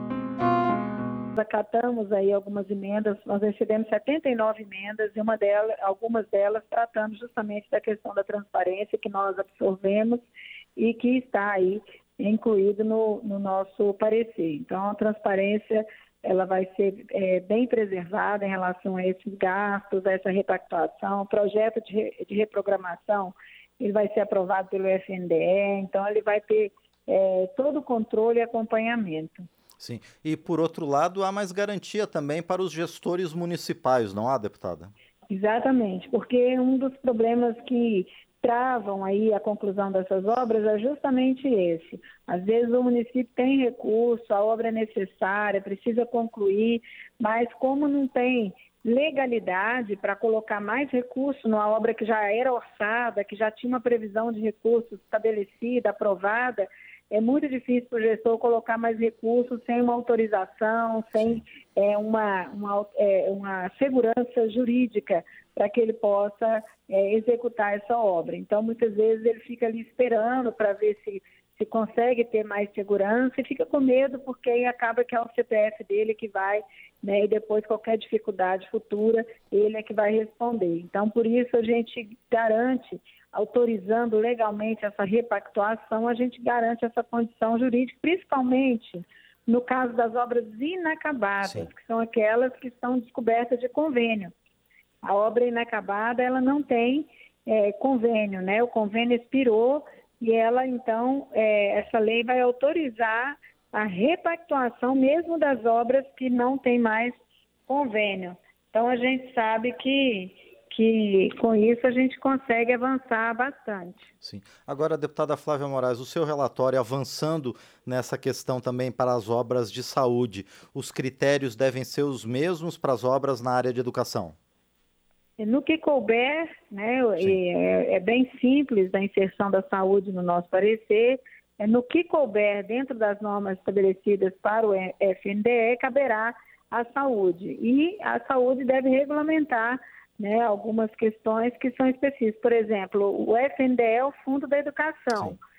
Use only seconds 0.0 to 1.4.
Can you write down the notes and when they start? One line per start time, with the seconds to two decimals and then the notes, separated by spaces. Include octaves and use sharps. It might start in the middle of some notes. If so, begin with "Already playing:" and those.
Already playing: B2 G#3
0.10 C4
0.40 B2 F4
0.69 G#3
0.98 B2